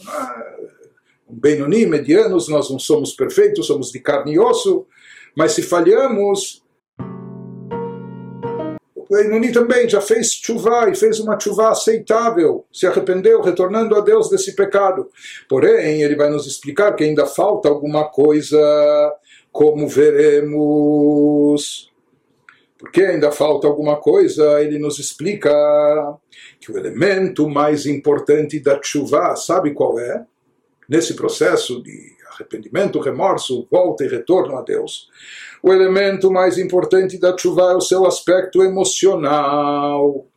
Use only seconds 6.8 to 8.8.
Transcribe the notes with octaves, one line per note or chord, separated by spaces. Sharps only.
C3 F#3 A3
C3 F#3 A3 A#4
C3 F#3 A3 A#4
D#4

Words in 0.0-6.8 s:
Ah, Benoni, medianos, nós não somos perfeitos, somos de carne e osso, Mas se falhamos,